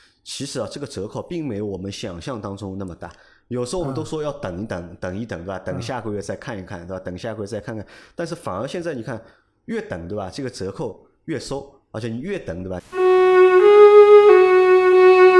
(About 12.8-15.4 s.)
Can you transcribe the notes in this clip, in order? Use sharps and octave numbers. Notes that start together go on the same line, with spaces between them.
F#4
G#4
F#4
F#4